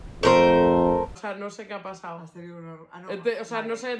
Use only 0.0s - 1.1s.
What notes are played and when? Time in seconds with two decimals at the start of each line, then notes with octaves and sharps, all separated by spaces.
0.23 F2 A3 A#4 C5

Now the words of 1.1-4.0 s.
sea, no sé qué ha pasado. Has tenido un... Ah, no. Ente- o sea, vale. no sé,